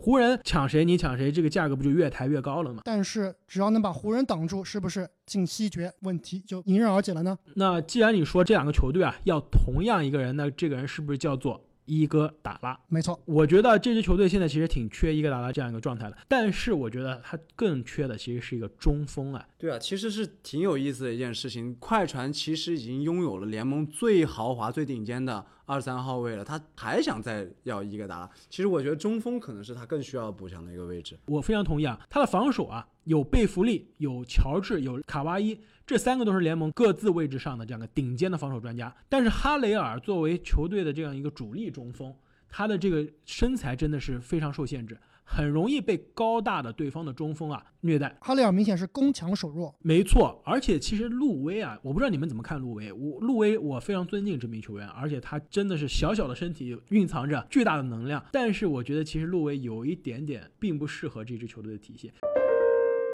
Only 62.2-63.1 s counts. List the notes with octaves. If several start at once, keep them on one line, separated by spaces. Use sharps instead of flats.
D5
C5
A#4
A#4